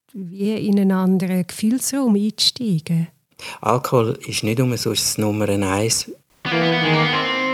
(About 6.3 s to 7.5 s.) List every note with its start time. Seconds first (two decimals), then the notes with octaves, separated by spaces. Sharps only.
6.46 B3
6.52 E3 A#3
6.62 B3
6.72 B3
6.82 D#3 G#3
6.93 A#3
7.02 B3
7.13 C4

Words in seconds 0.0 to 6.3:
wie in einen anderen Gefühlsraum einsteigen. Alkohol ist nicht umsonst das Nummer eins